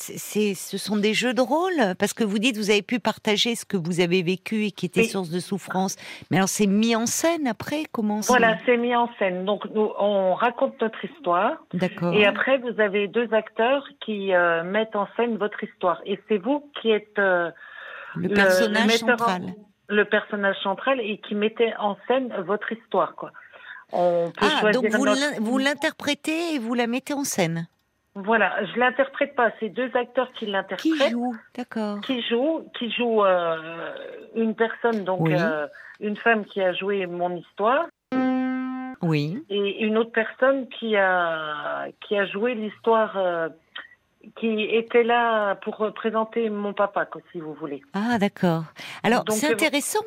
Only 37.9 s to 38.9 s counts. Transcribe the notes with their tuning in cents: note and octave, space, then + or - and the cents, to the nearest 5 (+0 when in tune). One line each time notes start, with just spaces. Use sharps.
C4 -30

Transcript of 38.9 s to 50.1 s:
Oui. et une autre personne qui a qui a joué l'histoire, euh, qui était là pour représenter mon papa, si vous voulez. Ah, d'accord. Alors, c'est euh, intéressant